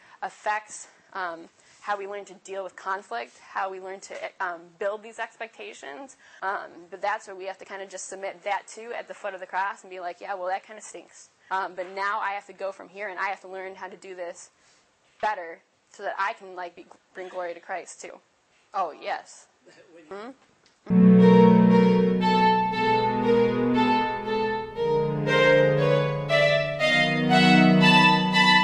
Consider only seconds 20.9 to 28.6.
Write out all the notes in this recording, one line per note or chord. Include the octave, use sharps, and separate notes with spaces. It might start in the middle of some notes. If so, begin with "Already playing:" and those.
Already playing: B2 F#3 A3
A#4
A#4
A4
B2 G#3 B3 A4
A#4
A4
A4
D3 F3 G#3 A#4
A#4 C5
B4 C#5
D5 E5
D#3 F#3 B3 D#5 F5
E5 F#5
A5 B5
A5 B5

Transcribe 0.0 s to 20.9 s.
affects um, how we learn to deal with conflict, how we learn to um, build these expectations. Um, but that's where we have to kind of just submit that to at the foot of the cross and be like, yeah, well, that kind of stinks. Um, but now I have to go from here and I have to learn how to do this better so that I can like be, bring glory to Christ too. Oh yes, mm-hmm.